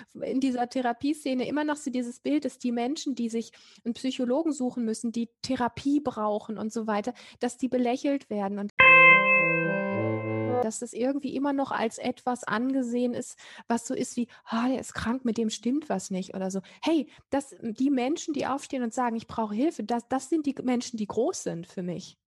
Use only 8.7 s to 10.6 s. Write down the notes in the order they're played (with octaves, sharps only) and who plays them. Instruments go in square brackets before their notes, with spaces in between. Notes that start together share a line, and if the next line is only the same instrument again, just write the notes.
[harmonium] E3 [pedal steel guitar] C5
[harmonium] G3
E3
G3
A2
A2
B3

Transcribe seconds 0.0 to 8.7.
in dieser Therapieszene immer noch so dieses Bild, dass die Menschen, die sich einen Psychologen suchen müssen, die Therapie brauchen und so weiter, dass die belächelt werden und